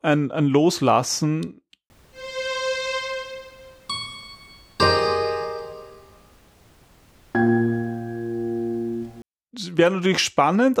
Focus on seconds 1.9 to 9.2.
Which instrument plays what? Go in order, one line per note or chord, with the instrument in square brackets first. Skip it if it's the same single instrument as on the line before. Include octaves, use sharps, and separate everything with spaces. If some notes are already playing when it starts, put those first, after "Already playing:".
[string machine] C5
[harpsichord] C#6
[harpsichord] G4 A#4 C5 [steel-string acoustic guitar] G#4 D#5
[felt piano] A#2 G5 G#6